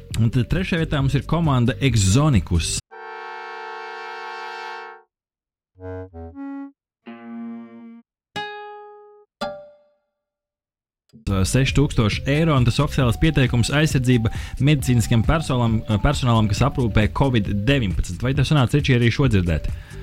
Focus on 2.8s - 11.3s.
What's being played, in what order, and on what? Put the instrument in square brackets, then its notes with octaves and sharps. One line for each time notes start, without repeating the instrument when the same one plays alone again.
[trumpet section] A3 F#4 A4 A#4 G5
[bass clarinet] F#2
E2
C#4
[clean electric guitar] A#2 [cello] A#3
[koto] G#4
[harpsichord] D5 F5 G5 G#5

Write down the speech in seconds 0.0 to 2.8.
Un tad trešajā vietā mums ir komanda Exonicus.